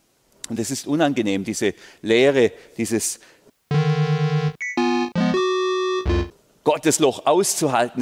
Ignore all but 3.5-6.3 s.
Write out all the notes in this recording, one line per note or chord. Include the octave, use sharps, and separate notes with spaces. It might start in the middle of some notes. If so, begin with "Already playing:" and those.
D3 D#3
B6 C#7
B3 F4 G#5
F3 G#3 B3
F#4 D6
C2 F2 F4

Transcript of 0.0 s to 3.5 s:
Und es ist unangenehm, diese Leere, dieses